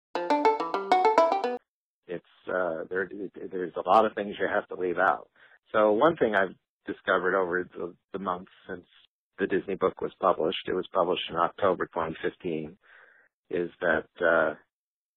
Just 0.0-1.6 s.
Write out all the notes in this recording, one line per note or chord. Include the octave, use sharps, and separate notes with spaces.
F3
D4
A4
E3
G3
F#4
A4
E4
G4
B3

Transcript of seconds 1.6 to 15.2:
it's uh, there. There's a lot of things you have to leave out. So one thing I've discovered over the, the months since the Disney book was published, it was published in October 2015, is that uh,